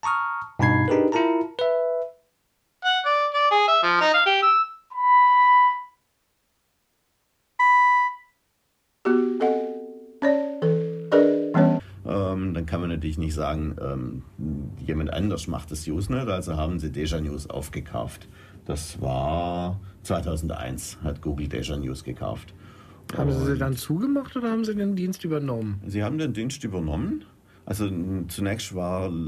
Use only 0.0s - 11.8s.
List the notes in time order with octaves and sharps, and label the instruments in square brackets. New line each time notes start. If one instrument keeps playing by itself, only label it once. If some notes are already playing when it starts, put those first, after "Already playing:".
[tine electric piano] A5 A#5 C#6 D#6 F6
G2 B2 D#4 B5 G#6 C7
D4 D#4 G4 G#4 A#4 B4
E4 F4 A#4 A5 A#5
B4 E5
[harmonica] F#5
D5
D5
G#4
E5
F3
D#4
F5
G4
E6
[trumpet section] B5
[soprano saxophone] B5
[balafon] B3 F#4 G4
C4 A4 D#5 F#5
C#4 C#5 D5
E3 A4
D4 G#4 A#4 B4 D5 D#5
E3 G3 B3 C#4 C#5